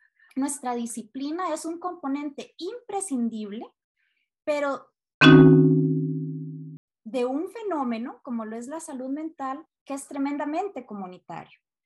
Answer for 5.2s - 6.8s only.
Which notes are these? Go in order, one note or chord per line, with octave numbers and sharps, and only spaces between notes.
D#3 C4 C#4 D#4 F#4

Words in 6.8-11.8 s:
de un fenómeno como lo es la salud mental, que es tremendamente comunitario.